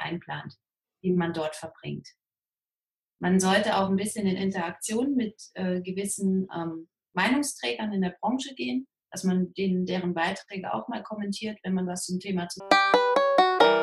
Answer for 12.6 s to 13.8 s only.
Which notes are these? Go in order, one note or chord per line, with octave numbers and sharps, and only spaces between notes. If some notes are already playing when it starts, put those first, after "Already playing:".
Already playing: G3
G4
B4
C#5
F#4
E3 G3 C#4 A#4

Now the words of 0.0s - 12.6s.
einplant die man dort verbringt. Man sollte auch ein bisschen in Interaktion mit äh, gewissen ähm, Meinungsträgern in der Branche gehen, dass man denen, deren Beiträge auch mal kommentiert, wenn man was zum Thema zu